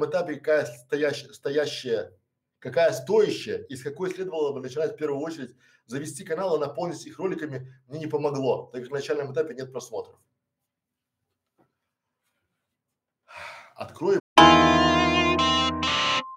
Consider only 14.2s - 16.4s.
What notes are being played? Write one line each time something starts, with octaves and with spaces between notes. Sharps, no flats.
E2 D#3 E3 G#3 E4 F4 C6
C4
C4 D4